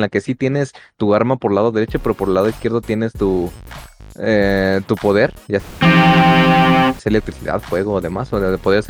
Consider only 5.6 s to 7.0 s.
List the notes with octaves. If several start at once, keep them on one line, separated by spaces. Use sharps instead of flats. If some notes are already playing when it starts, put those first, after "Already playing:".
E3 F3 C4 D#4 G4